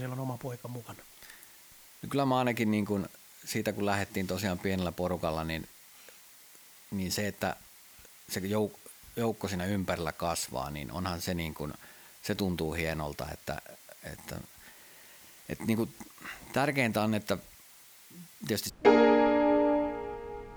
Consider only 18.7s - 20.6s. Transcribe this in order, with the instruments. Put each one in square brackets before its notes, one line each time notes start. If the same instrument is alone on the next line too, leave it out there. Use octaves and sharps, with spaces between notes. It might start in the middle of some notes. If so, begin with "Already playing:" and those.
[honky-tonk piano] A#3 G#4 A#4 [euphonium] D4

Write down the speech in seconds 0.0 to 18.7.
siellä on oma poika mukana? No Kyllä mä ainakin niin kuin, siitä kun lähdettiin tosiaan pienellä porukalla, niin, niin se, että se jouk- joukko siinä ympärillä kasvaa, niin onhan se niin kuin, se tuntuu hienolta, että, että että niin kuin, tärkeintä on, että tietysti